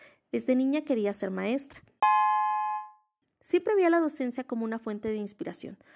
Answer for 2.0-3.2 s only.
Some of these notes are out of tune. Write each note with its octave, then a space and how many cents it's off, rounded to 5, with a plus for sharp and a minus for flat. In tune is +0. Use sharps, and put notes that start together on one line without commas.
G#5 +40 C6 +0